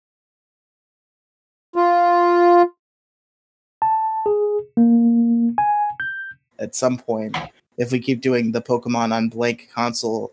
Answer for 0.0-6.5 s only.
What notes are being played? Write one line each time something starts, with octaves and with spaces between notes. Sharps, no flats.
F4
A5
G#4
A#3
G#5
G6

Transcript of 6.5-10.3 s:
at some point if we keep doing the Pokemon on blank console